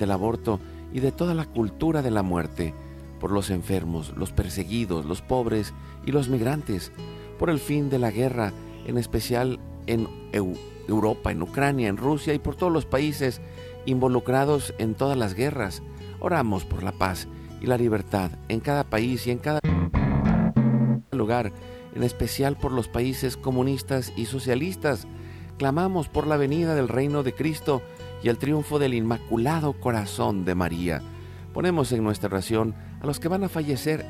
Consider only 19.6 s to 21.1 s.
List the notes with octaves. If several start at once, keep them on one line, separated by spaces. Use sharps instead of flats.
F2 D#3
D1 C#2 C3
D1 E2 F3 A3
C3 A3 A#3